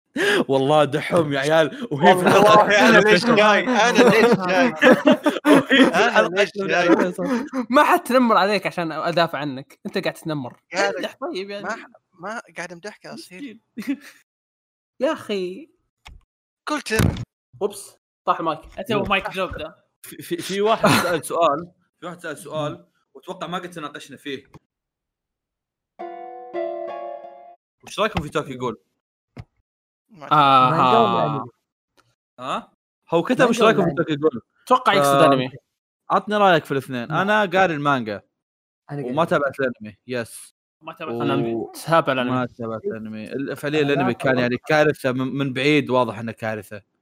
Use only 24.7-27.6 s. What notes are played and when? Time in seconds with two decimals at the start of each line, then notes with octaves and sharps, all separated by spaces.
25.99 F4 B4 F5 F#5
26.54 F4 D5 E5 F5
26.88 C#5 D5 F5 G#5
27.24 F5